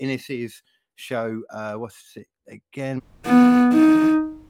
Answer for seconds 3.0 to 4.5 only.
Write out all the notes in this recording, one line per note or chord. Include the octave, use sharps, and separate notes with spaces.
B3
D#4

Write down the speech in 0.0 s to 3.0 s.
Ennis's show. Uh, what's it again?